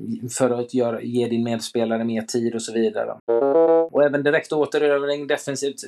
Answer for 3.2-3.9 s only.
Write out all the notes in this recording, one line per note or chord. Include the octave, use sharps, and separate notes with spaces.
A#2
C#3
E3
E3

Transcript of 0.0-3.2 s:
för att göra, ge din medspelare mer tid och så vidare.